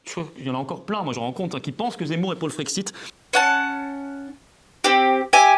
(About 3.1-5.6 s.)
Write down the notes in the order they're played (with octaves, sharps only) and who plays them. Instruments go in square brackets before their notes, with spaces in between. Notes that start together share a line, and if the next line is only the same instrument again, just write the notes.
[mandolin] C#4 F#5 A5
C4 G4
G4 E5 G#5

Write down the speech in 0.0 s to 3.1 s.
Qu'il y en a encore plein, moi je rencontre, hein, qui pensent que Zemmour est pour le Frexit